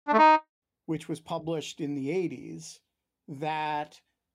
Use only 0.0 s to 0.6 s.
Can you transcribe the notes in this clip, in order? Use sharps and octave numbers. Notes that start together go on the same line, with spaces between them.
D4
A3
D#4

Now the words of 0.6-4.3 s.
which was published in the 80s, that